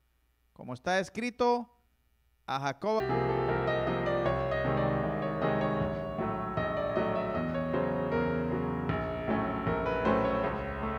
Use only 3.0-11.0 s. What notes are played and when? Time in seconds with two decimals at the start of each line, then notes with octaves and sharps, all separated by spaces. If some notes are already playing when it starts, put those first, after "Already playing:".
Already playing: C2 F#4 G4
3.09 C3 F3 A#3 G#4
3.29 A4
3.48 C2 A#4
3.67 D#5
3.87 C3 F3 A#3 D#5
4.06 D5
4.25 C2 C#5
4.51 D#5
4.65 C3 D#3 G#3
4.77 D5
5.03 C2
5.22 C#5
5.41 C3 D#3 G#3 D#5
5.61 C#5
5.81 A#1
6.18 A2 F#3 A3
6.57 A#1 D#5
6.77 D5
6.96 A2 F#3 A3 D#5
7.15 E5
7.34 E2 D#5
7.54 C#5
7.73 C#3 F#3 C5
8.12 E2 A#4
8.51 C#3 F#3
8.89 A#1
9.28 A2 F#3 A3 C#4
9.67 A#1 A#4
9.86 B4
10.05 A2 F#3 A3 C#4 C5
10.25 C#5
10.43 C#2 C#5
10.83 A3